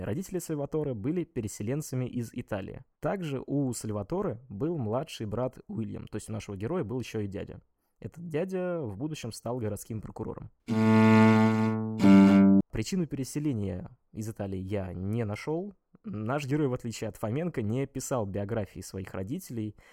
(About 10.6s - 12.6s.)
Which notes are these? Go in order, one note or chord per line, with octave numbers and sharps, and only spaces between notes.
A2
G2